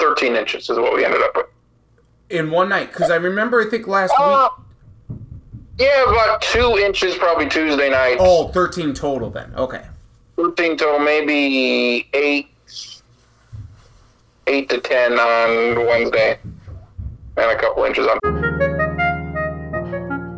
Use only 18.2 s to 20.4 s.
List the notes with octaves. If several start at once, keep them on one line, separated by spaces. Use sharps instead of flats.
D#2 C#3 F3 G#3 G#4
A#4
C#5
D#5
F5
D#5
A#2 F3 A#3 D#5
C#5
C#4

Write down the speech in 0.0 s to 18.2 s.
13 inches is what we ended up with. In one night, because I remember, I think last Uh, week. yeah, about two inches probably Tuesday night. Oh, 13 total then. Okay. 13 total, maybe eight, eight to 10 on Wednesday, and a couple inches on